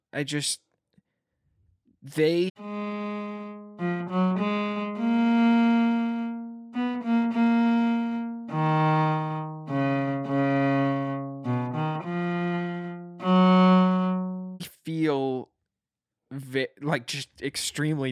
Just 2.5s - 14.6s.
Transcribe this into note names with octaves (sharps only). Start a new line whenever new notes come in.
G#3
F3
F#3
G#3
A#3
B3
A#3
A#3
D#3
C#3
C#3
B2
D#3
F3
F#3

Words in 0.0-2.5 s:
I just they